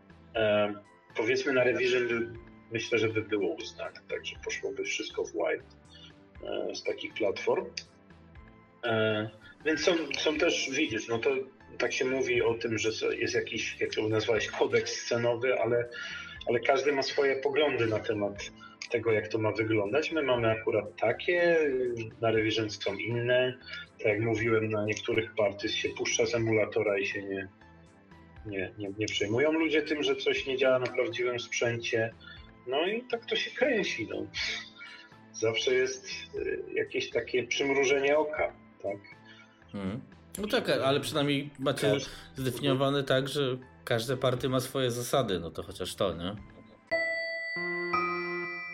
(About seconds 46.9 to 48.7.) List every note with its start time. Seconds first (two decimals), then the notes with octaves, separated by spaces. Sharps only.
46.91 E5 B6
47.56 F3
47.93 D#6 D7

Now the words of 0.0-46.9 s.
E, powiedzmy na Revision myślę, że by było uznane, także poszłoby wszystko w White e, z takich platform. E, więc są, są też, widzisz, no to tak się mówi o tym, że jest jakiś, jak to nazwałeś, kodeks scenowy, ale, ale każdy ma swoje poglądy na temat tego, jak to ma wyglądać. My mamy akurat takie, na Revision są inne. Tak jak mówiłem, na niektórych parties się puszcza z emulatora i się nie, nie, nie, nie przejmują ludzie tym, że coś nie działa na prawdziwym sprzęcie. No i tak to się kręci. No. Zawsze jest y, jakieś takie przymrużenie oka, tak? Hmm. No tak, ale przynajmniej macie zdefiniowane tak, że każde party ma swoje zasady, no to chociaż to, nie?